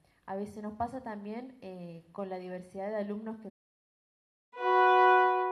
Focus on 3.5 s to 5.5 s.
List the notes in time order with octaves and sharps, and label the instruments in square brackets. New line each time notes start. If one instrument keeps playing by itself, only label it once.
[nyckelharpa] F#4 B4